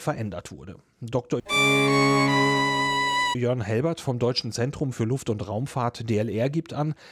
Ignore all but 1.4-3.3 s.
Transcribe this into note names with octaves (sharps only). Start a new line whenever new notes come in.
C#3 G#3 D6
C#6
B5